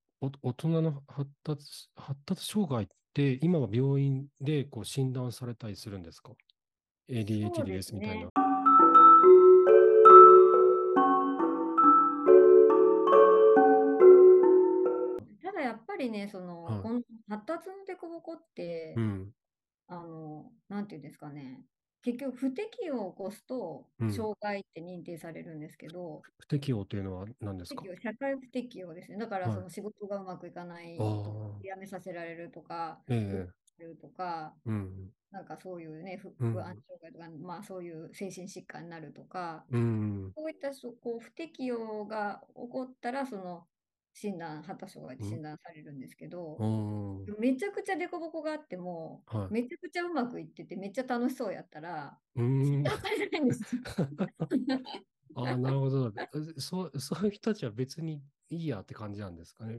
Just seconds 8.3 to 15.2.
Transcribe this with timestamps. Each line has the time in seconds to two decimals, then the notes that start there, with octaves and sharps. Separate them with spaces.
8.36 C#4 D6
8.66 E6
8.79 E4 B4
8.95 E6
9.23 F#4
9.67 A4 C#5
10.05 E6
10.09 F#4 D6
10.54 B4
10.96 C#4 C#6
11.39 E4 B4 D6
11.78 E6
11.84 D4 D6
12.26 F#4 A4 C#5
12.70 E4 D6
13.07 C#6
13.12 A4 C#5 D6
13.56 C#4
14.00 F#4 B4
14.43 E4
14.86 B4